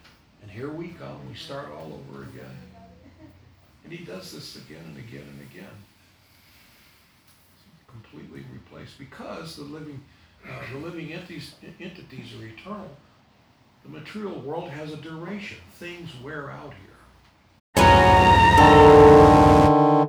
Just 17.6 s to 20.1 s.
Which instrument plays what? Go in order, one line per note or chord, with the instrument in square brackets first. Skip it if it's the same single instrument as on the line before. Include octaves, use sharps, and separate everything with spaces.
[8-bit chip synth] C2 F2 G#2 [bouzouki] F#3 B3 C#4 [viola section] A#5
[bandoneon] D3 D#3 [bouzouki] A4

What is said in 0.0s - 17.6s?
And here we come, we start all over again. And he does this again and again and again completely replaced because the living uh, the living entities entities are eternal. The material world has a duration. Things wear out here.